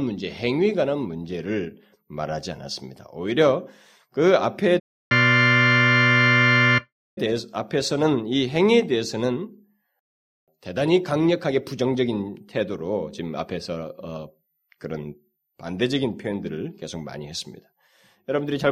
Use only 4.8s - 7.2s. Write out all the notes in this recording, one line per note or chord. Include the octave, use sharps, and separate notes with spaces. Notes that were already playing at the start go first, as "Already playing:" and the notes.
B2 D5 C6 F6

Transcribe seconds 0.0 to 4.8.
문제, 행위에 관한 문제를 말하지 않았습니다. 오히려 그 앞에